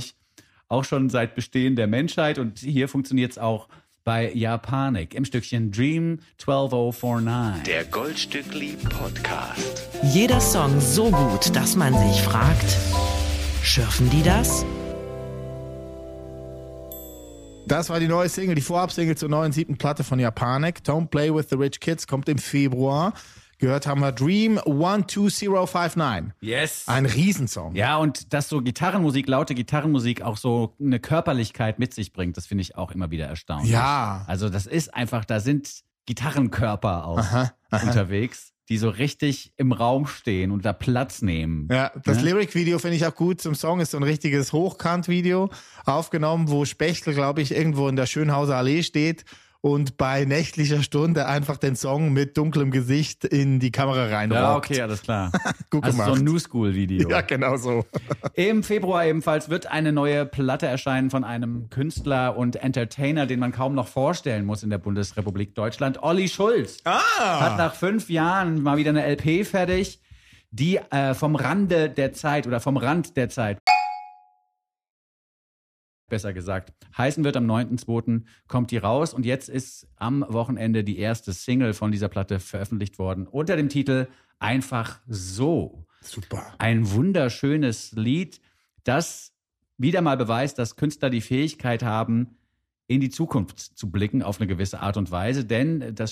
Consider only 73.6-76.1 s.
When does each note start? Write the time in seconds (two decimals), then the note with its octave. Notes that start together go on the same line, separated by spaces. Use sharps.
73.67 F#5 G#5 D#7